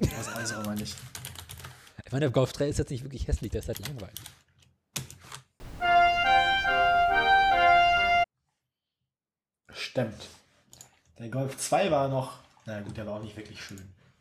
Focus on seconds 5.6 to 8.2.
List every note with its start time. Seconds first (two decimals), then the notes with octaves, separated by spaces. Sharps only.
5.82 A#3 F4 F5
6.24 C4 F4 G5
6.66 C4 G4 F5
7.09 A#3 D#4 G4 G5
7.51 C4 F4 F5
7.93 G3